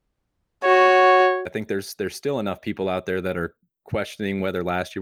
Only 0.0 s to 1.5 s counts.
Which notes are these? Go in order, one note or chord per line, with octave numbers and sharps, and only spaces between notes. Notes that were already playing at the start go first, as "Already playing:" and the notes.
F#4 C#5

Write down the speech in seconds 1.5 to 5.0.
I think there's there's still enough people out there that are questioning whether last year